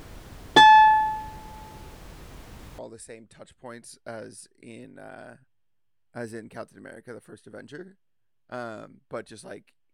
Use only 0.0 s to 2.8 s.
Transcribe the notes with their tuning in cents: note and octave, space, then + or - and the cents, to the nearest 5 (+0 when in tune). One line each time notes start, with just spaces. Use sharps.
A5 -25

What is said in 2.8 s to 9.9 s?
all the same touch points as in uh as in Captain America: The First Avenger, um, but just like